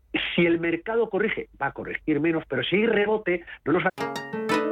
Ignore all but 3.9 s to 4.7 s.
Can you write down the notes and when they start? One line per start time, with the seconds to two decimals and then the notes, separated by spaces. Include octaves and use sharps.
3.98 C#3 A#3
4.16 A#5
4.33 A3
4.49 D4 D#4 A4 B4 D#5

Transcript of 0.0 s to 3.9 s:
si el mercado corrige, va a corregir menos, pero si hay rebote, no nos va